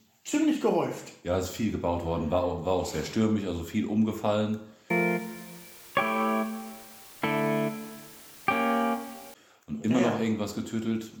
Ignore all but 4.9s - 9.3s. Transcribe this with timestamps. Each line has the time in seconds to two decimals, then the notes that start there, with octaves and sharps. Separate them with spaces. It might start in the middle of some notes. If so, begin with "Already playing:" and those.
Already playing: F3 A3 F4 A#4
5.97 A3 E4 G4 C#5
7.23 D3 A3 E4 A4
8.48 A#3 C#4 G4